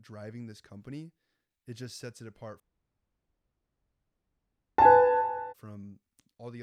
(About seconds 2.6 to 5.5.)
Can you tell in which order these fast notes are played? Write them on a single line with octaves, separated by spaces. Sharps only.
A5 G#5 B4